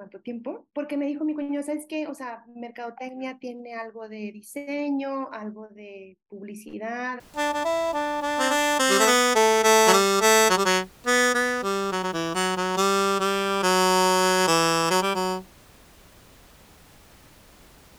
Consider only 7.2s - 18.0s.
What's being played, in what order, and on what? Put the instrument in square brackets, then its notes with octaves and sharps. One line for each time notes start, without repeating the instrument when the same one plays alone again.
[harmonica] D4
D4
E4
D4
D4
C4
D4
C4
G3
A3
B3
A3
A3
F#3
G3
A3
F#3
G3
F#3
B3
B3
G3
F#3
F#3
E3
F#3
F#3
G3
G3
F#3
E3
F#3
G3
F#3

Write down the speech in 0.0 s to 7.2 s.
cuánto tiempo, porque me dijo mi cuñado, ¿sabes qué? O sea, mercadotecnia tiene algo de diseño, algo de publicidad,